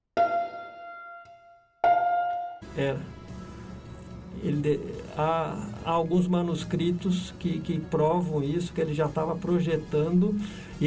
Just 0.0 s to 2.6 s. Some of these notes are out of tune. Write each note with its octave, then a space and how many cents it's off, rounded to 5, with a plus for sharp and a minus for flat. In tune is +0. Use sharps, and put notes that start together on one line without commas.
F5 -25
F5 +10